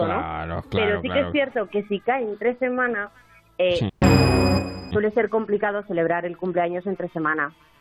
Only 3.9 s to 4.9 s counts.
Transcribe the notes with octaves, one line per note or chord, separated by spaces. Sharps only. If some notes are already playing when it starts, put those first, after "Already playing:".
C2 F#2 D#7